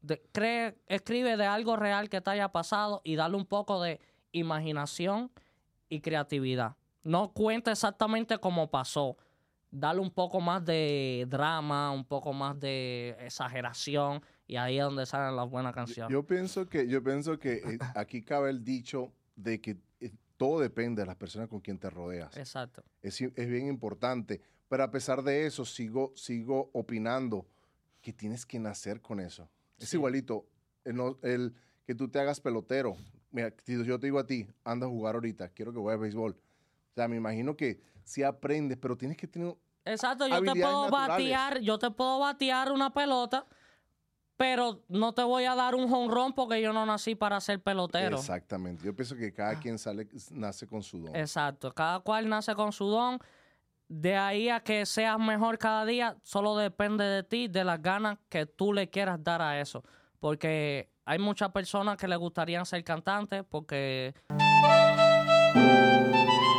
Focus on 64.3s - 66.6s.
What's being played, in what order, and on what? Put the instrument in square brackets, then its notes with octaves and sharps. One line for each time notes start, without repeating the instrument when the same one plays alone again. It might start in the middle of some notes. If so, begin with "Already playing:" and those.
Already playing: [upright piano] D3 G3
[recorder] A5
D5
E5
E5
E5
[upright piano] B2 A3 C4 G4 [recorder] G5
[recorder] A5
B5
C6